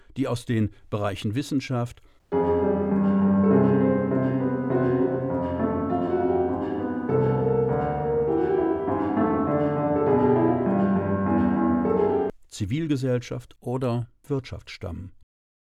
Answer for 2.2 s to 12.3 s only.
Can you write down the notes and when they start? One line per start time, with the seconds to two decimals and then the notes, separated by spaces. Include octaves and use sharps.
2.32 F2 G#4
2.62 G3
2.91 G2
3.22 G2
3.43 A4
3.51 C3 G#4
3.81 C4
4.11 C3
4.40 B3
4.70 C3 F#4
5.00 C3
5.30 F2
5.59 A3
5.90 F2 F4
6.10 F#4
6.20 F2
6.29 G4
6.49 G#2
6.79 B3
7.09 C2 A4
7.39 A#3
7.69 D2
7.98 A#3
8.27 E3 G4
8.38 F#4
8.48 G4
8.58 E4
8.88 G#2
9.17 A3
9.47 D3
9.77 D3
9.96 A4
10.06 B2 G#4
10.26 G4
10.36 E4
10.46 F4
10.66 G2 G4
10.96 G2
11.26 E2
11.56 E2
11.85 F#2 A4
11.97 G#4
12.09 G4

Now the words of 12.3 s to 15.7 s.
Zivilgesellschaft oder Wirtschaft stammen.